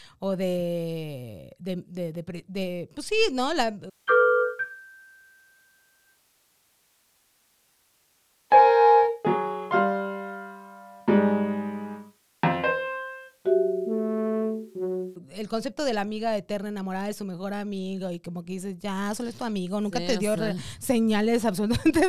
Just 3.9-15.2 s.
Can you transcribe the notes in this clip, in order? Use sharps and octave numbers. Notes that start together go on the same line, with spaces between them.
A4 B4 D6 F6 G6 G7
G6
A#4 C5 G#5
F#3 G#4
G3 F5 C6
G#2 G3 G#3
F2
C5
F#3 F#4 G4 E5
A3
F#3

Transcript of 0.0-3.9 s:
o de, de, de, de pues sí, ¿no? La,